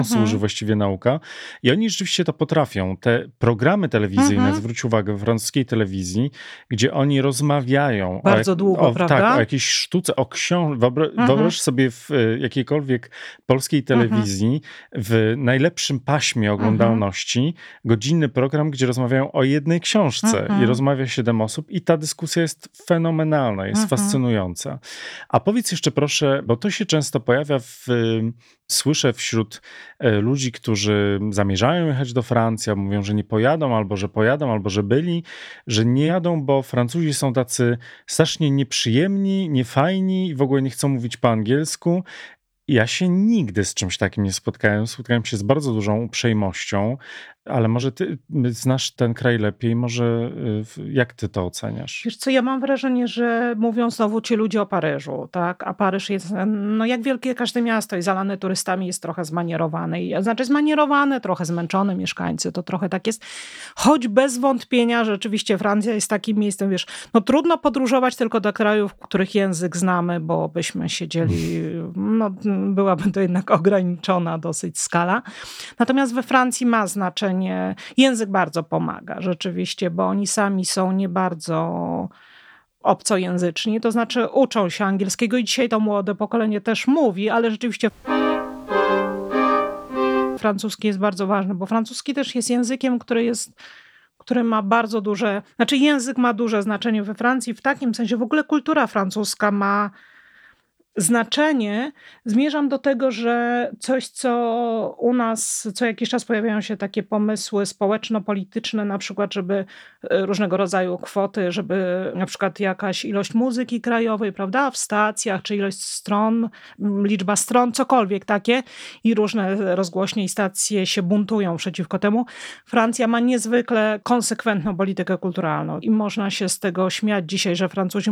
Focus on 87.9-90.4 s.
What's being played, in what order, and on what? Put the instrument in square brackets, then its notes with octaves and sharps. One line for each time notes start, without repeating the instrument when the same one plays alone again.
[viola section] C4 D#4 G#4 D5
G3 D4 G#4 C5
C4 D#4 G#4 D5
C4 G4 C5